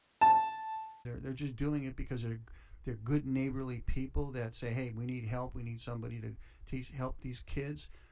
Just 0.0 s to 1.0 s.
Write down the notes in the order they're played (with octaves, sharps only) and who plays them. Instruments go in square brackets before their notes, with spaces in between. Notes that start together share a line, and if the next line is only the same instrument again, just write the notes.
[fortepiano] A5